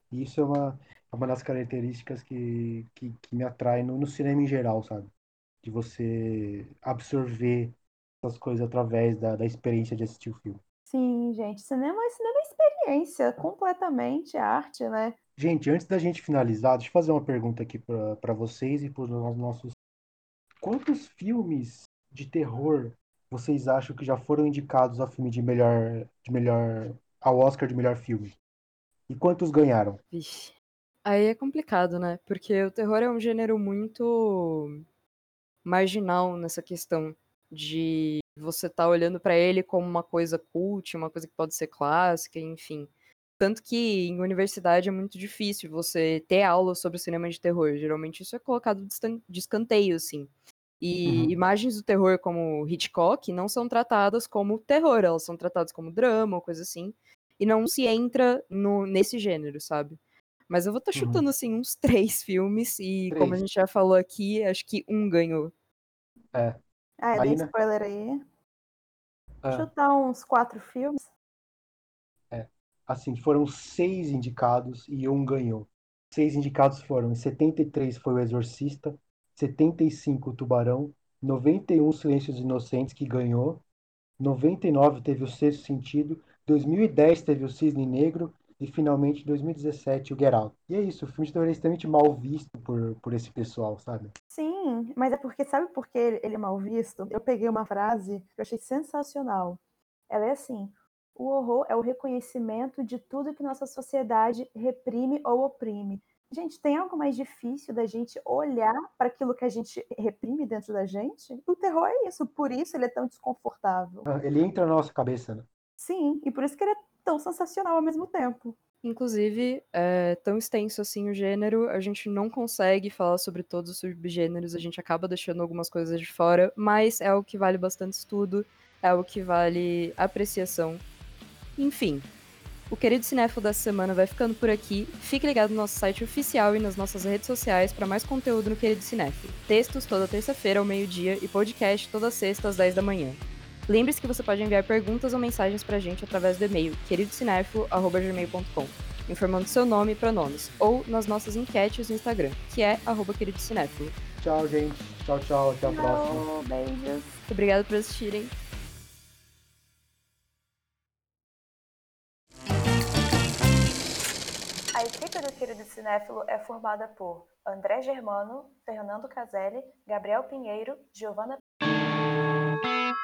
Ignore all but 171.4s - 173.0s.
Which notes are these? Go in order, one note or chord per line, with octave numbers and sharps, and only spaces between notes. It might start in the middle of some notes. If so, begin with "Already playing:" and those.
D#3 A3 D4 D#4 C#6 G#6
A4
B3 C#6 E6 C7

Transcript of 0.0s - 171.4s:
Isso é uma, é uma das características que, que, que me atrai no, no cinema em geral, sabe? De você absorver essas coisas através da, da experiência de assistir o filme. Sim, gente, cinema, cinema é experiência, completamente arte, né? Gente, antes da gente finalizar, deixa eu fazer uma pergunta aqui para vocês e para os nossos. Quantos filmes de terror vocês acham que já foram indicados ao filme de melhor, de melhor, ao Oscar de melhor filme? E quantos ganharam? Vixe. Aí é complicado, né? Porque o terror é um gênero muito marginal nessa questão de você tá olhando pra ele como uma coisa cult, uma coisa que pode ser clássica, enfim. Tanto que em universidade é muito difícil você ter aula sobre cinema de terror. Geralmente isso é colocado de escanteio, assim. E Uhum. imagens do terror como Hitchcock não são tratadas como terror, elas são tratadas como drama ou coisa assim. E não se entra no, nesse gênero, sabe? Mas eu vou estar Uhum. chutando, assim, uns três filmes, e Três. como a gente já falou aqui, acho que um ganhou. Ah, é, Aí, dei spoiler aí. Ah. Chutar uns quatro filmes. Assim, foram seis indicados e um ganhou. Seis indicados foram: em 73 foi o Exorcista, 75 o Tubarão, 91 Silêncios Inocentes, que ganhou, 99 teve o Sexto Sentido, 2010 teve o Cisne Negro e finalmente 2017 o Get Out. E é isso, o filme de terror é extremamente mal visto por, por esse pessoal, sabe? Sim, mas é porque, sabe por que ele, ele é mal visto? Eu peguei uma frase que eu achei sensacional. Ela é assim: o horror é o reconhecimento de tudo que nossa sociedade reprime ou oprime. Gente, tem algo mais difícil da gente olhar para aquilo que a gente reprime dentro da gente? O terror é isso, por isso ele é tão desconfortável. Ah, Ele entra na nossa cabeça, né? Sim, e por isso que ele é tão sensacional ao mesmo tempo. Inclusive, é tão extenso assim o gênero, a gente não consegue falar sobre todos os subgêneros, a gente acaba deixando algumas coisas de fora, mas é o que vale bastante estudo, é o que vale apreciação. Enfim, o querido cinéfilo dessa semana vai ficando por aqui. Fique ligado no nosso site oficial e nas nossas redes sociais para mais conteúdo no Querido Cinéfilo. Textos toda terça-feira ao meio-dia e podcast toda sexta às 10 da manhã. Lembre-se que você pode enviar perguntas ou mensagens pra gente através do e-mail queridocinéfilo.gmail.com, informando seu nome e pronomes, ou nas nossas enquetes no Instagram, que é arroba queridocinéfilo. Tchau, gente. Tchau, tchau. Até a próxima. Tchau, beijos. Obrigado por assistirem. A equipe do Querido Cinéfilo é formada por André Germano, Fernando Caselli, Gabriel Pinheiro, Giovana